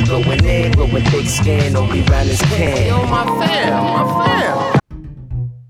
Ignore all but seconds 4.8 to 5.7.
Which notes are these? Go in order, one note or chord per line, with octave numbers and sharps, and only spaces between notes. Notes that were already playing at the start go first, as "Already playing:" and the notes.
D#3
D3
C3
B2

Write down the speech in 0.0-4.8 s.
going in. Growing thick skin, only round his kin. Yo, my fam, my fam.